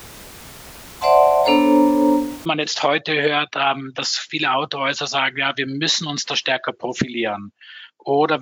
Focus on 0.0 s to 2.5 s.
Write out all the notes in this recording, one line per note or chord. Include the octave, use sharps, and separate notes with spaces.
C5 D5 E5 F#5 A5 C6
B3 D4 A4 C5 C#5 A#5